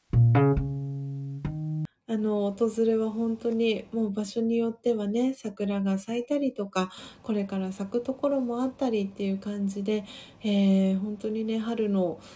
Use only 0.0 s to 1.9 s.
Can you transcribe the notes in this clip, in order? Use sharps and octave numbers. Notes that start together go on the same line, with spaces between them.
A#2
C#3
C#3
D#3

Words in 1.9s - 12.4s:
あの、訪れは本当にもう場所によってはね、桜が咲いたりとか、これから咲くところもあったりっていう感じで、えー、本当にね、春の